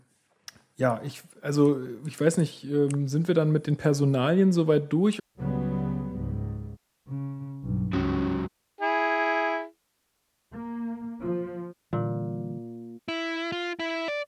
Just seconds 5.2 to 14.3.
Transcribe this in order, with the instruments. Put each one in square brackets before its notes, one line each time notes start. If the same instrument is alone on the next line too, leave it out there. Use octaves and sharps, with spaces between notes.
[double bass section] C#2 C#3 F#3 G3 B3
C#2 G#2
[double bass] C#3
B1 G2
[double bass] C#2 [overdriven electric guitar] G#2 F#3 [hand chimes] C#4
[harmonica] E4 G#4
[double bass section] A#3
F3
[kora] A#2 [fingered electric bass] D3 E3 G3
[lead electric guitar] E4
F4
E4
D5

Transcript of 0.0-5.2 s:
Ja, ich, also ich weiß nicht, ähm, sind wir dann mit den Personalien soweit durch